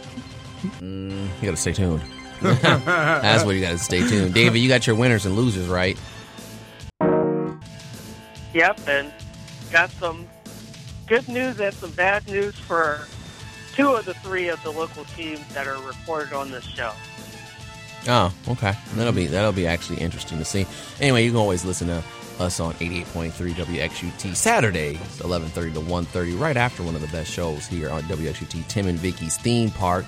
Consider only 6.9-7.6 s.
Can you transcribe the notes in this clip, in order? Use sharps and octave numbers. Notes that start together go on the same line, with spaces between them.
D#3 F#3 A#3 D#4
D#4